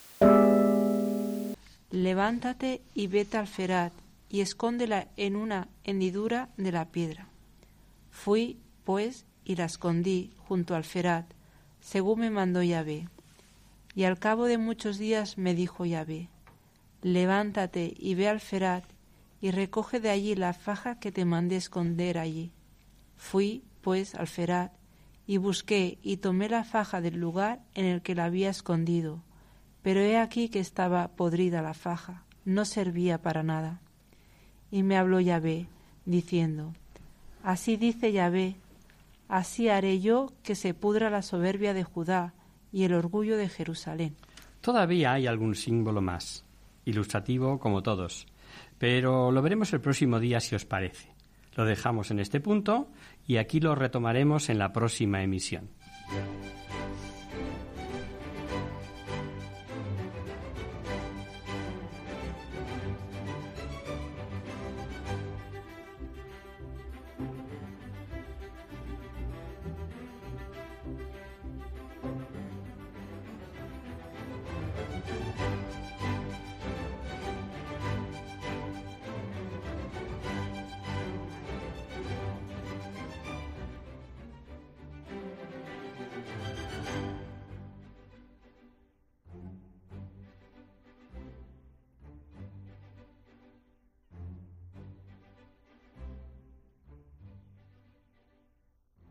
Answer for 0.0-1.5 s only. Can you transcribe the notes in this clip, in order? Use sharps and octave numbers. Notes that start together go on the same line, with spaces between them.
G#3 B3 G4 G#4 D5 E5